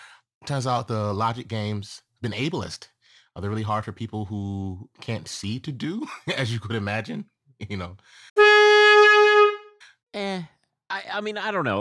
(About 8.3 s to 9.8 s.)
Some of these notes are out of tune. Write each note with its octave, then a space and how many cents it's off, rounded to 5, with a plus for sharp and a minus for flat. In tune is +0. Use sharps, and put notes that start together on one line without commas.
G#4 +15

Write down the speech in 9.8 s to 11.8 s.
Eh, I, I mean, I don't know.